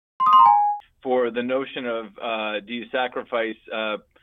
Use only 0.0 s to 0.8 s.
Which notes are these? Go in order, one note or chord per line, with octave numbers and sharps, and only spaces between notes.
C6
D#6
C6
A#5
G#5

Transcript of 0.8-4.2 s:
for the notion of uh, do you sacrifice uh,